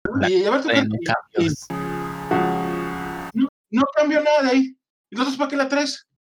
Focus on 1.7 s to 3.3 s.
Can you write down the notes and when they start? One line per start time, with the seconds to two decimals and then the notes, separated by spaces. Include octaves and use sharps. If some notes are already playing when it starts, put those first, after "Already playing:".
Already playing: C#2 C#3 F3 G#4
2.31 C#2 C#3 F3 F#4